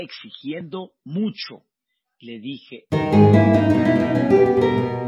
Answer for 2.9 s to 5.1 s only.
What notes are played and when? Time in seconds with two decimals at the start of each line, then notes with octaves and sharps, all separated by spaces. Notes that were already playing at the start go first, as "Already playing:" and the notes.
2.92 D#3 A#4
3.12 G#2 G#4
3.33 A#3 E4
3.53 A#3 D#4
3.70 B2 D#4
3.85 E4
3.96 B2 D#4
4.15 B2 C#4
4.30 G4
4.36 B3
4.46 G4
4.57 B2 A#4
4.78 B2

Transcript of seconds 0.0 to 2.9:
exigiendo mucho le dije,